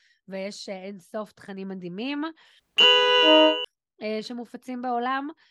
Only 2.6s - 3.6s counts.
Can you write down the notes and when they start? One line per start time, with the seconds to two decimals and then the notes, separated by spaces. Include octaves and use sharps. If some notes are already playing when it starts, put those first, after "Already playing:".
2.78 G#4 B4 F7 F#7
3.24 D#4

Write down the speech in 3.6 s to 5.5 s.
אה, שמופצים בעולם,